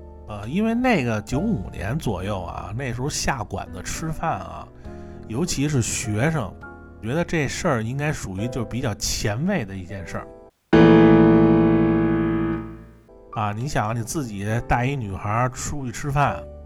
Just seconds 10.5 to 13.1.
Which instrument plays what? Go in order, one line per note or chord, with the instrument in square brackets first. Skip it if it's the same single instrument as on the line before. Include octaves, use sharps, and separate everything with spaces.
[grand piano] A#1 E3 A3